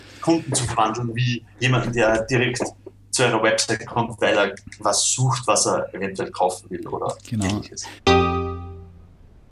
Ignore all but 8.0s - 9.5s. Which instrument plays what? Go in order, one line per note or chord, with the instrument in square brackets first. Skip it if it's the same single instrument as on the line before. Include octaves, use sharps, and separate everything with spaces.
[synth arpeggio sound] F2 G4 D#6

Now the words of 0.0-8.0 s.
Kunden zu verwandeln, wie jemanden, der direkt zu einer Website kommt, weil er was sucht, was er eventuell kaufen will oder genau. ähnliches.